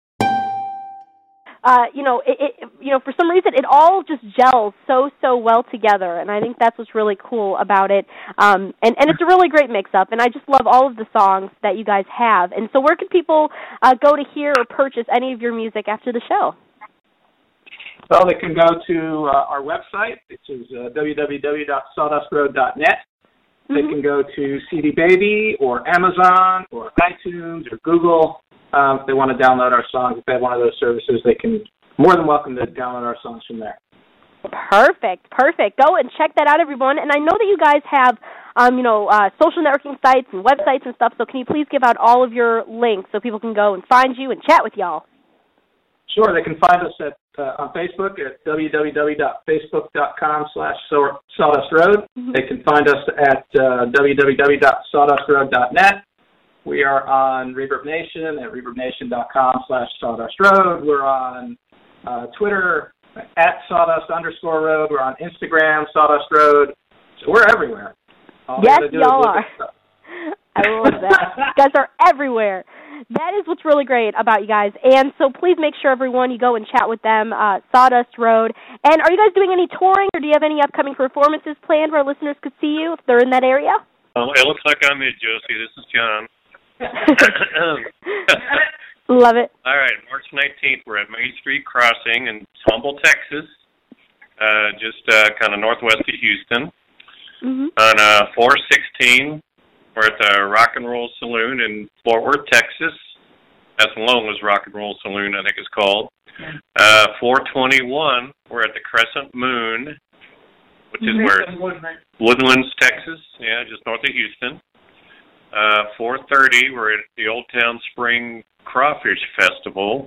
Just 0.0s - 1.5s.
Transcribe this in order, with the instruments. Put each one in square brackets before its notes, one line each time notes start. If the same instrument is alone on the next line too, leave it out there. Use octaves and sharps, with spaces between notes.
[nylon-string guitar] G5